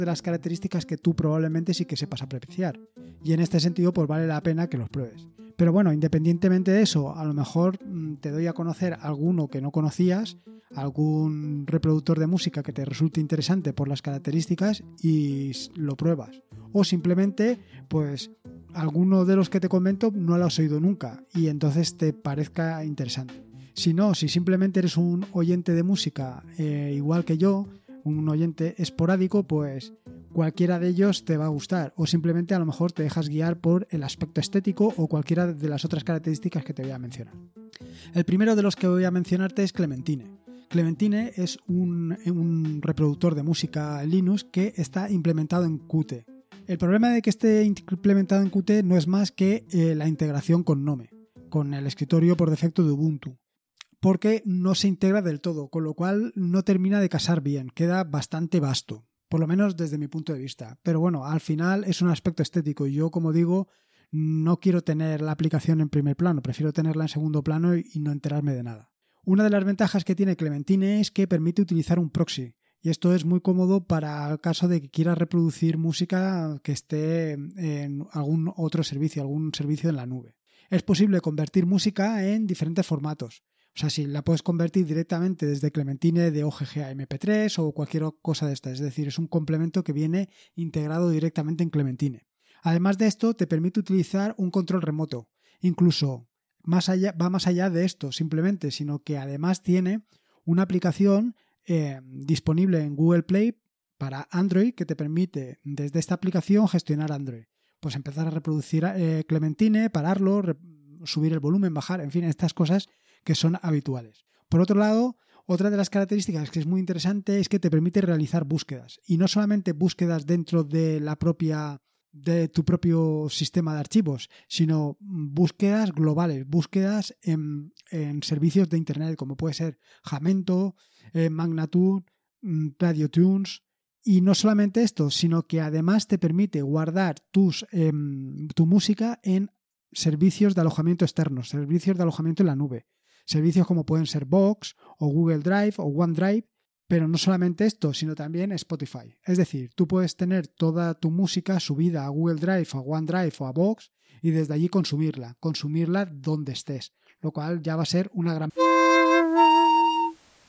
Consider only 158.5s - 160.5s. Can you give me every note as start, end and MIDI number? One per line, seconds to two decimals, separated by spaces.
158.57 160.09 64
158.57 159.18 72
159.36 160.05 82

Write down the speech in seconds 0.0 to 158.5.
de las características que tú probablemente sí que sepas apreciar. Y en este sentido, pues vale la pena que los pruebes. Pero bueno, independientemente de eso, a lo mejor mm, te doy a conocer alguno que no conocías, algún reproductor de música que te resulte interesante por las características y lo pruebas. O simplemente, pues alguno de los que te comento no lo has oído nunca y entonces te parezca interesante. Si no, si simplemente eres un oyente de música eh, igual que yo, un oyente esporádico, pues cualquiera de ellos te va a gustar o simplemente a lo mejor te dejas guiar por el aspecto estético o cualquiera de las otras características que te voy a mencionar. El primero de los que voy a mencionarte es Clementine. Clementine es un, reproductor de música Linux que está implementado en Qt. El problema de que esté implementado en Qt no es más que eh, la integración con Nome, con el escritorio por defecto de Ubuntu porque no se integra del todo, con lo cual no termina de casar bien, queda bastante vasto, por lo menos desde mi punto de vista. Pero bueno, al final es un aspecto estético y yo, como digo, no quiero tener la aplicación en primer plano, prefiero tenerla en segundo plano y no enterarme de nada. Una de las ventajas que tiene Clementine es que permite utilizar un proxy, y esto es muy cómodo para el caso de que quieras reproducir música que esté en algún otro servicio, algún servicio en la nube. Es posible convertir música en diferentes formatos. O sea, si la puedes convertir directamente desde Clementine de OGG a MP3 o cualquier cosa de esta. Es decir, es un complemento que viene integrado directamente en Clementine. Además de esto, te permite utilizar un control remoto. Incluso más allá, va más allá de esto simplemente, sino que además tiene una aplicación eh, disponible en Google Play para Android que te permite desde esta aplicación gestionar Android. Pues empezar a reproducir eh, Clementine, pararlo, subir el volumen, bajar, en fin, estas cosas que son habituales. Por otro lado, otra de las características que es muy interesante es que te permite realizar búsquedas y no solamente búsquedas dentro de la propia de tu propio sistema de archivos, sino búsquedas globales, búsquedas en, servicios de Internet, como puede ser Jamento, eh, Magnatune, mm, RadioTunes. Y no solamente esto, sino que además te permite guardar tus, em, tu música en servicios de alojamiento externos, servicios de alojamiento en la nube. Servicios como pueden ser Box o Google Drive o OneDrive, pero no solamente esto, sino también Spotify. Es decir, tú puedes tener toda tu música subida a Google Drive, a OneDrive o a Box y desde allí consumirla, consumirla donde estés, lo cual ya va a ser una gran